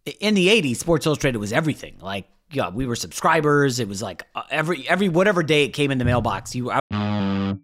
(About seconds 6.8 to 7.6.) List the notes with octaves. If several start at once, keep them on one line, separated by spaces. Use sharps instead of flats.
G#2
G2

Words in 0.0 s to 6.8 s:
In the 80s, Sports Illustrated was everything. Like, yeah, we were subscribers. It was like uh, every every whatever day it came in the mailbox, you I